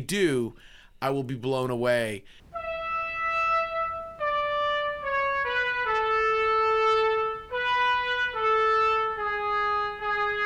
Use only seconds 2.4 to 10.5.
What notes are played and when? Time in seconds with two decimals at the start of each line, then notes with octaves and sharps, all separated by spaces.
2.55 E5
4.21 D5
5.04 C#5
5.45 B4
5.86 A4
7.52 B4
8.35 A4
9.18 G#4
10.01 G#4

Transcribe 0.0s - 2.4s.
do, I will be blown away